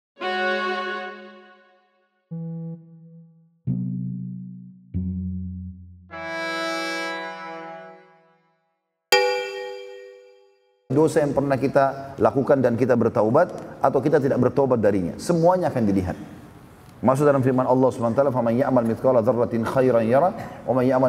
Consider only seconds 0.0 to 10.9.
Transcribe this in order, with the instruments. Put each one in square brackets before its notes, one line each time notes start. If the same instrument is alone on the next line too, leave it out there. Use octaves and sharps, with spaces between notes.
[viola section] G#3 F#4 C#5
[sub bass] E3
[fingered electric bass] C3 F#3 B3
F2 F#3
[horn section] E3 F#3 [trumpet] E4
[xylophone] G4 B4 G#5 A#6 D7